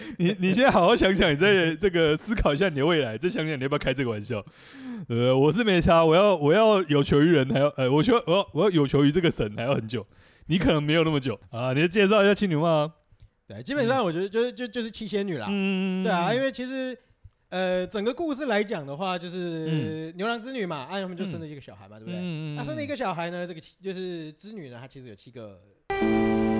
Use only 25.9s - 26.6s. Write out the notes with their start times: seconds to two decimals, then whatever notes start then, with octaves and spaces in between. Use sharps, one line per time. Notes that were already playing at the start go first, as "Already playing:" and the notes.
Already playing: G4
26.01 A2